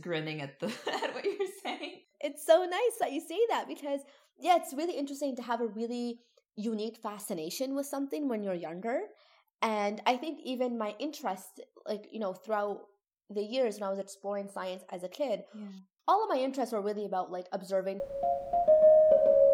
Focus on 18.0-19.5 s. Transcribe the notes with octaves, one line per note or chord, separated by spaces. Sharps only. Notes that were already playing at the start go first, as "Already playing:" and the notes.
Already playing: C#5
F5
F5
D#5
D#5
C#5
C#5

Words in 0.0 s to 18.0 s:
grinning at the at what you're saying. It's so nice that you say that because, yeah, it's really interesting to have a really unique fascination with something when you're younger. And I think even my interest, like, you know, throughout the years when I was exploring science as a kid, yeah. all of my interests were really about like observing